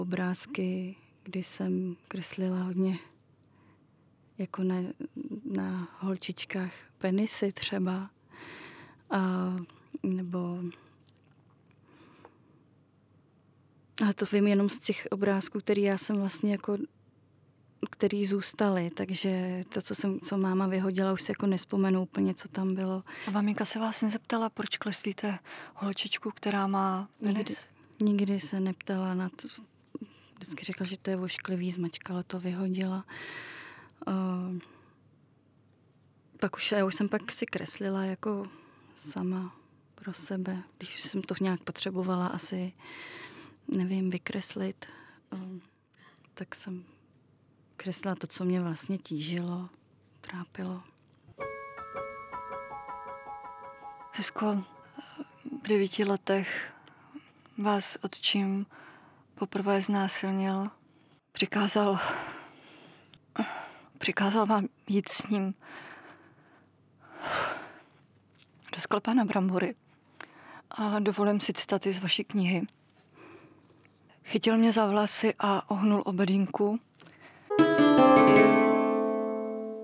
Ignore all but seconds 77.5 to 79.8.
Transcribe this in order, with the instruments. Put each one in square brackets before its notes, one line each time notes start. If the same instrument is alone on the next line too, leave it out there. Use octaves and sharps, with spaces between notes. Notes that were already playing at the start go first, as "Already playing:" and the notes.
Already playing: [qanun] G#4 B4
E4
D4
C4
A3
G#3
A3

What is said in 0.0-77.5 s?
obrázky, kdy jsem kreslila hodně jako na, na holčičkách penisy třeba. A, nebo a to vím jenom z těch obrázků, který já jsem vlastně jako který zůstaly, takže to, co, jsem, co máma vyhodila, už se jako nespomenu úplně, co tam bylo. A maminka se vás nezeptala, proč kleslíte holčičku, která má Nikdy, nikdy se neptala na to. Vždycky řekla, že to je vošklivý, zmačkala to, vyhodila. Uh, pak už, já už jsem pak si kreslila jako sama pro sebe, když jsem to nějak potřebovala asi, nevím, vykreslit, uh, tak jsem kreslila to, co mě vlastně tížilo, trápilo. Zuzko, v devíti letech vás otčím poprvé znásilnil. Přikázal, přikázal vám jít s ním do sklepa na brambory. A dovolím si citaty z vaší knihy. Chytil mě za vlasy a ohnul obedínku